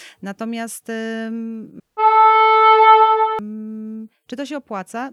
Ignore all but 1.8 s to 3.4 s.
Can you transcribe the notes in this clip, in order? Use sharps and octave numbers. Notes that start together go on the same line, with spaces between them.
A4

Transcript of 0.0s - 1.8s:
Natomiast